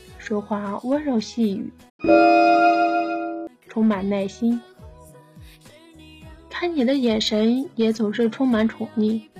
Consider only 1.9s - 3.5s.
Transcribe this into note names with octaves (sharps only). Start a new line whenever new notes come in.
E4 G#4 D5 F5 D#6